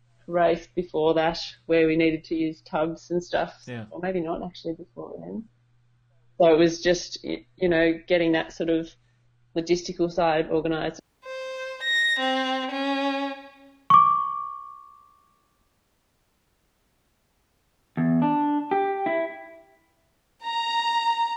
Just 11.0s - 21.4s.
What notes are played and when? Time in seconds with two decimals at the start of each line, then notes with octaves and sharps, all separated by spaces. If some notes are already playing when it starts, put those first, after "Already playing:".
11.24 C5
11.83 A#6
12.19 C4
12.71 C#4
13.90 C#6 D6
17.97 E2
18.22 D4
18.71 G4
19.06 E4
20.46 A#5